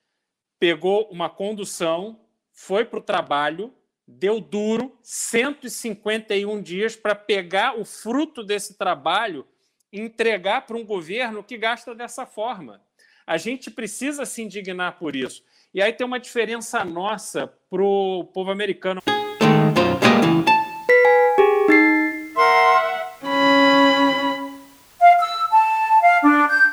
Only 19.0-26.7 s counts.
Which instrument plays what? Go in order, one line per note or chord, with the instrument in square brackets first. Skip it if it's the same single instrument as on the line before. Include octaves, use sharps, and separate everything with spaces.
[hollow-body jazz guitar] G#4
D#3 G#3 A3
B1 F#2 F4 C5
G3 G#3 A#3 E4 B4 D#5
C#2 E3
A5
[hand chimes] B4 B6
G#5
G4 G#4
D#4 A6 C7
[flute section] A#4 C6 [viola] E5 F#5
[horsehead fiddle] C#4 B5
[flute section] F5
E6
A5
F5
D4
G6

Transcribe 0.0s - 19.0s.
pegou uma condução, foi para o trabalho, deu duro 151 dias para pegar o fruto desse trabalho e entregar para um governo que gasta dessa forma. A gente precisa se indignar por isso. E aí tem uma diferença nossa para o povo americano.